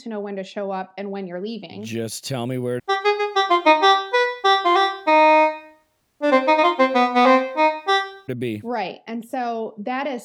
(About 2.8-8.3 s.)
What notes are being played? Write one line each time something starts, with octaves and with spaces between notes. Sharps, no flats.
G4
G#4
G#4
G4
F4
D#4
G4
B4
G4
F4
G4
D#4
D4
C4
D#4
D#4
F4
C4
B3
B3
C4
D#4
G4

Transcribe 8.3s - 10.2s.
to be. Right. And so that is